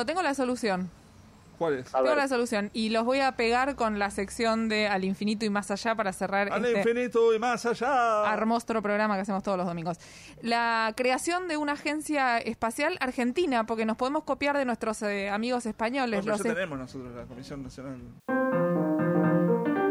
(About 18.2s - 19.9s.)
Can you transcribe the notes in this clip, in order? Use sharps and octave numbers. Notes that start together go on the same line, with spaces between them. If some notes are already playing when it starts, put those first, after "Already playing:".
C4
F3
D#3
F3
D#3
F3
A#3
D4
G4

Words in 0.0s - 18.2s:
Tengo la solución. ¿Cuál es? Tengo la solución y los voy a pegar con la sección de Al infinito y más allá para cerrar Al este infinito y más allá. hermoso programa que hacemos todos los domingos. La creación de una agencia espacial argentina, porque nos podemos copiar de nuestros eh, amigos españoles. Bueno, los ya es- tenemos nosotros la Comisión Nacional.